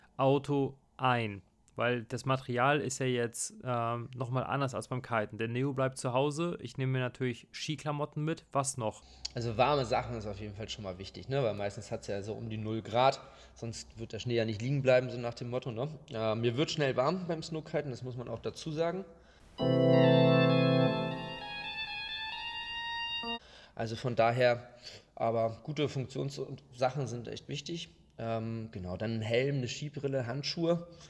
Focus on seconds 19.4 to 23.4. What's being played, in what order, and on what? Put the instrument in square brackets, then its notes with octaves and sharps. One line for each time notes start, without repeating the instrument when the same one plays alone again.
[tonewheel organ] C3 E3 A3 C4 B5
A#5
A5
G#5
A5
A#5
G#5
A5
G#5
A5
A#5
A#3